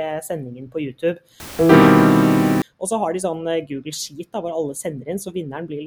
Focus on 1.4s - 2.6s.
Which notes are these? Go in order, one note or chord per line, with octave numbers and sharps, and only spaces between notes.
E3
B2 D#3 G3 C4 E4 G4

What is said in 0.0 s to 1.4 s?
sendingen på YouTube.